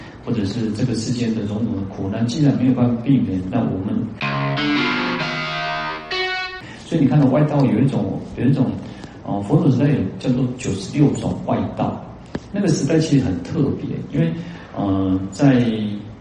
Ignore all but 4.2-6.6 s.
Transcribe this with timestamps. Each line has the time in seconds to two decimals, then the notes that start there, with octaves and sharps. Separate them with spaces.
4.22 C#2
4.58 D3
4.76 B2 F3
5.20 D#3 F5
6.12 F#4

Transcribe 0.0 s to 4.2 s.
或者是这个世界的种种的苦难，既然没有办法避免，那我们，